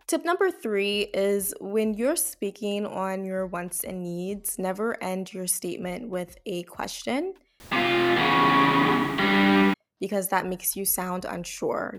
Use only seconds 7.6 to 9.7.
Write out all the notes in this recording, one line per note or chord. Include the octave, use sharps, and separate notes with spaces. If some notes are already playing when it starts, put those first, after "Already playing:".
C3 F4
E2 C#3
G2 G3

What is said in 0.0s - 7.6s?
Tip number three is when you're speaking on your wants and needs, never end your statement with a question